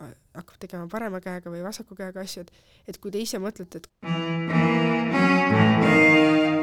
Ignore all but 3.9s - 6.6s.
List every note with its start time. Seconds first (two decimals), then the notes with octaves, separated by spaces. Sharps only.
4.03 E3
4.48 E3 A#3
5.10 F#3 C#4
5.49 A2 E3
5.80 D#3 F5